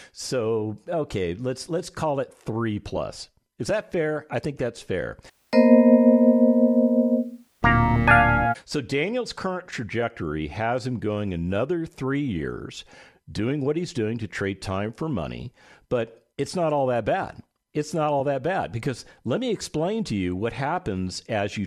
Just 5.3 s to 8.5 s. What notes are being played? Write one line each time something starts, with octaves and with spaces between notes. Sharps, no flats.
A#3 B3 A#4 C5 D#5
D1 A#2 A#3 A#5
D4 F5 G#5